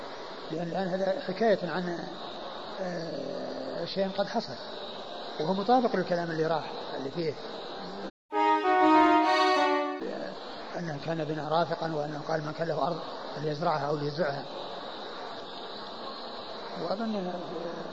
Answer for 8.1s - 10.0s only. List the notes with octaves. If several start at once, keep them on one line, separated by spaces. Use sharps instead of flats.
D#4 G#4
F#4
D#4
F4
D#4 F#4
D4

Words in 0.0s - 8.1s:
لأن الآن هذا حكاية عن آه، شيء قد حصل. وهو مطابق للكلام اللي راح اللي فيه